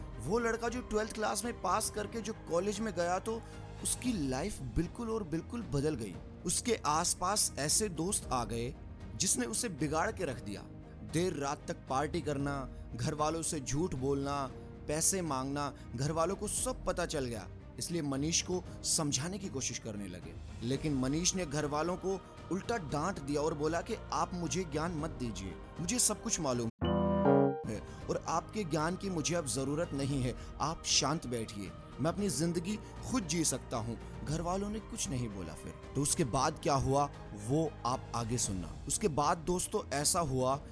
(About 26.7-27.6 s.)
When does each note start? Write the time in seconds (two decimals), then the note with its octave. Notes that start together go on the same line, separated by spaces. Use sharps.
26.81 E2 G3 F4 F#7
27.25 C#3 A#4 G5